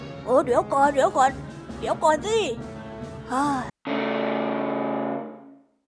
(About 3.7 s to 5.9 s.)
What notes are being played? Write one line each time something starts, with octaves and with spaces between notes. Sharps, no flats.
C#3 A3